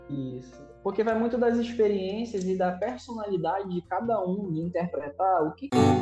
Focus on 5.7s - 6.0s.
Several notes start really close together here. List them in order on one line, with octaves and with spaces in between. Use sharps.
B2 D3 G2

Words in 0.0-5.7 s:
Isso. Porque vai muito das experiências e da personalidade de cada um de interpretar o que,